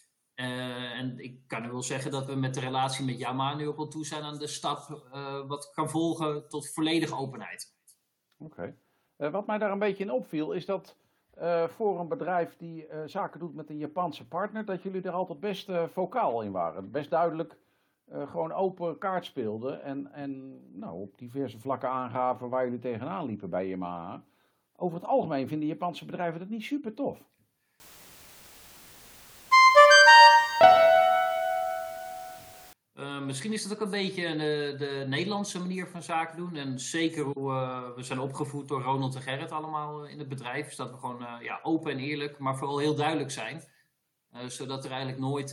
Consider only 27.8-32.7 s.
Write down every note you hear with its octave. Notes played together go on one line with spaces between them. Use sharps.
C6
D5
G6
A#5
E5 F#5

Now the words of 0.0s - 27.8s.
Eh, en ik kan nu wel zeggen dat we met de relatie met Yamaha nu ook wel toe zijn aan de stap eh, wat kan volgen tot volledige openheid. Oké. Eh, wat mij daar een beetje in opviel, is dat eh, voor een bedrijf die eh, zaken doet met een Japanse partner, dat jullie er altijd best eh, vocaal in waren. Best duidelijk gewoon open kaart speelden en, en nou, op diverse vlakken aangaven waar jullie tegenaan liepen bij Yamaha. Over het algemeen vinden Japanse bedrijven dat niet super tof.